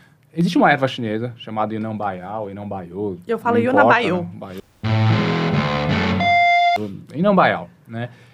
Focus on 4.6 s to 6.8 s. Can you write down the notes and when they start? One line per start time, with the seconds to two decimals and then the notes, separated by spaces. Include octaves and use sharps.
4.84 A2
5.10 E3 G#3
5.53 D2
5.89 F#2 A3
6.20 F5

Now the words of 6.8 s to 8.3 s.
Yunnan Baiao, né?